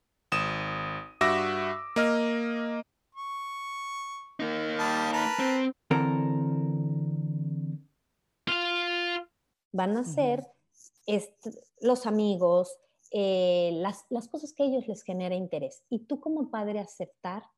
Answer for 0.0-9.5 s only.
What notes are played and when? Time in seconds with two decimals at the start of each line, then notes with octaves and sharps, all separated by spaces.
0.32 G#1 D#6 E7
1.21 G2 F#4 E5 D6 E6 A#6
1.96 A#3 D#5 F6
3.15 C#6
4.40 A#3 D#4
4.79 G3 A5 D#6
5.13 A#4 B4 A5
5.39 C4
5.91 D3 E3 C4 A4 A#4
8.48 F4 F5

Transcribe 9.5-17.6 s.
van a ser los amigos, eh, las, las, cosas que a ellos les genera interés. Y tú como padre aceptar